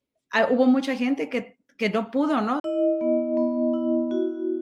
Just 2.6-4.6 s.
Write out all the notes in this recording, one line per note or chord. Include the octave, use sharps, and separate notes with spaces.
E4 D#5
B3
B3
E4
F#4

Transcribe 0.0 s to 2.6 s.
ah, hubo mucha gente que que no pudo, ¿no?